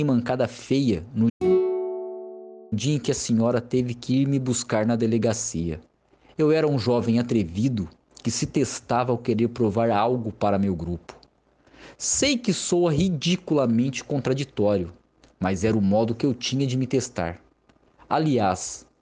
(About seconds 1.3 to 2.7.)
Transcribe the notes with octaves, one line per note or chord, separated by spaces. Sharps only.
A3 F#4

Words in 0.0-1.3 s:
mancada feia no